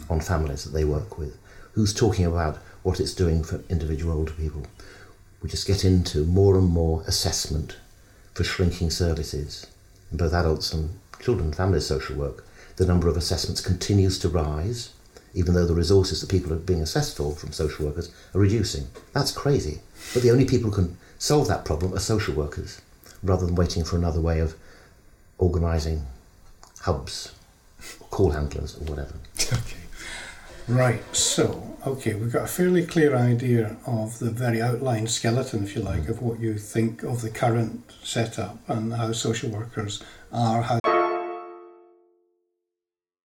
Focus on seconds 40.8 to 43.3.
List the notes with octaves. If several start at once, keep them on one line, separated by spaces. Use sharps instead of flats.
F4 A4 D#5 E5 C#6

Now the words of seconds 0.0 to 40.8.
on families that they work with? Who's talking about what it's doing for individual older people? We just get into more and more assessment for shrinking services in both adults and children, family social work. The number of assessments continues to rise, even though the resources that people are being assessed for from social workers are reducing. That's crazy. But the only people who can solve that problem are social workers, rather than waiting for another way of organising hubs, call handlers, or whatever. Okay. Right. So, okay, we've got a fairly clear idea of the very outline skeleton, if you like, of what you think of the current setup and how social workers are, how